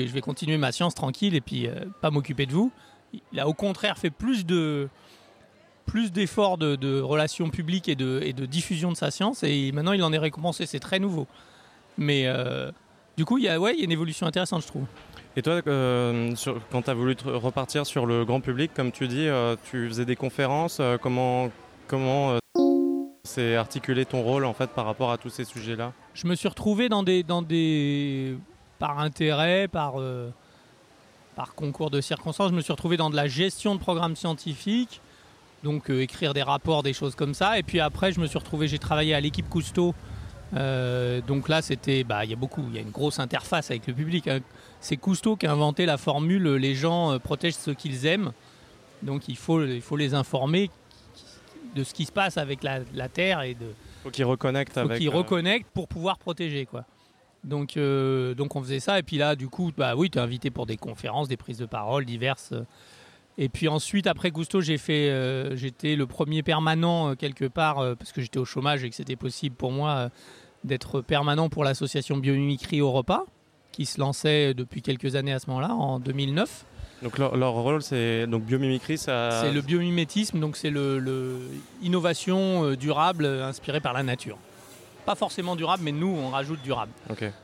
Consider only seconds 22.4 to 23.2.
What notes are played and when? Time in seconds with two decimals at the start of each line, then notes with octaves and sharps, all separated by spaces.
22.55 C#4 F4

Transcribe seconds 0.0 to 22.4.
vais, je vais continuer ma science tranquille et puis pas m'occuper de vous. Il a au contraire fait plus de plus d'efforts de, relations publiques et de, et de diffusion de sa science et maintenant il en est récompensé, c'est très nouveau. Mais du coup, il ouais, il y a une évolution intéressante, je trouve. Et toi, euh, quand tu as voulu repartir sur le grand public, comme tu dis, tu faisais des conférences, comment comment